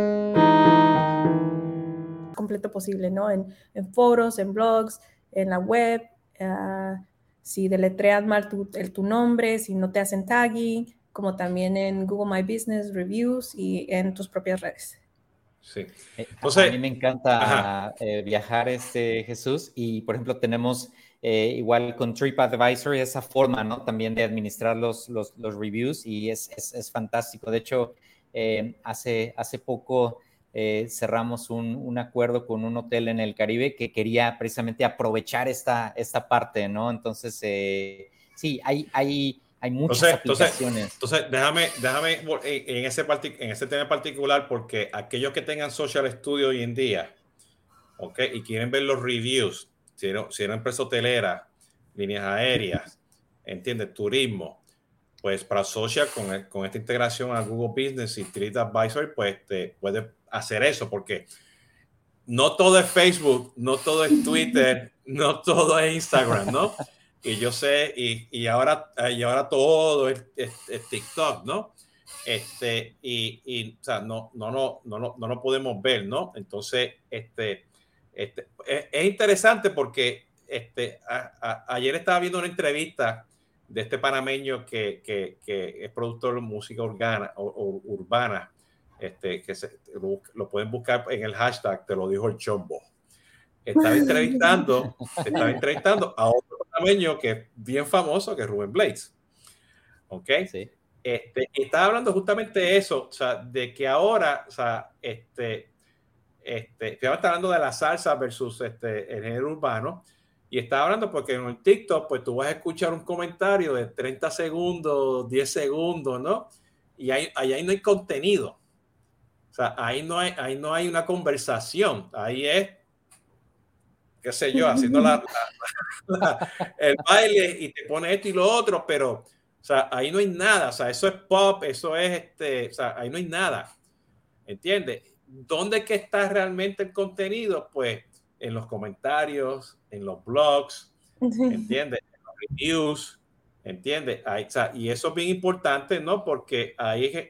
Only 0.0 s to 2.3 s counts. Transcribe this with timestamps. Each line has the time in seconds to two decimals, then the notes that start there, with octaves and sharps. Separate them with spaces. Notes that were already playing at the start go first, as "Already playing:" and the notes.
Already playing: G#3
0.36 E3 D#4
0.65 E3
0.95 D#3
1.25 E3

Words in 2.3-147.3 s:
completo posible, ¿no? En, en foros, en blogs, en la web. Uh, si deletrean mal tu, el, tu nombre, si no te hacen tagging, como también en Google My Business Reviews y en tus propias redes. Sí. Eh, a mí me encanta eh, viajar, este Jesús, y por ejemplo tenemos eh, igual con TripAdvisor esa forma, ¿no? También de administrar los, los, los reviews y es, es, es, fantástico. De hecho, hace, hace poco cerramos un, acuerdo con un hotel en el Caribe que quería precisamente aprovechar esta, esta parte, ¿no? Entonces, sí, hay, hay, hay muchas aplicaciones. Entonces, déjame, déjame en ese, en ese tema particular, porque aquellos que tengan Social Studio hoy en día, ¿ok? Y quieren ver los reviews, si era, si era empresa hotelera, líneas aéreas, entiende Turismo, pues para Social, con, con, esta integración a Google Business y Trip Advisor, pues te puede hacer eso, porque no todo es Facebook, no todo es Twitter, no todo es Instagram, ¿no? Y yo sé, y, y ahora, y ahora todo es, TikTok, ¿no? Este, y, y, o sea, no, no, no, no, no, no lo podemos ver, ¿no? Entonces, este, este es, interesante porque este, ayer estaba viendo una entrevista de este panameño que, que, que es productor de música urbana, o, urbana este, que se, lo, pueden buscar en el hashtag, te lo dijo el chombo. Estaba entrevistando, estaba entrevistando a otro panameño que es bien famoso, que es Rubén Blades. ¿Ok? Sí. Este, estaba hablando justamente de eso, o sea, de que ahora, o sea, este, este, estaba hablando de la salsa versus este, el género urbano, y estaba hablando porque en el TikTok, pues tú vas a escuchar un comentario de 30 segundos, 10 segundos, ¿no? Y ahí, ahí no hay contenido. O sea, ahí no hay, ahí no hay una conversación, ahí es, qué sé yo, haciendo la, el baile y te pone esto y lo otro, pero, o sea, ahí no hay nada, o sea, eso es pop, eso es este, o sea, ahí no hay nada, ¿entiendes? ¿Dónde que está realmente el contenido? Pues en los comentarios, en los blogs, ¿entiendes? En los reviews, ¿entiendes? Ahí, o sea, y eso es bien importante, ¿no? Porque ahí,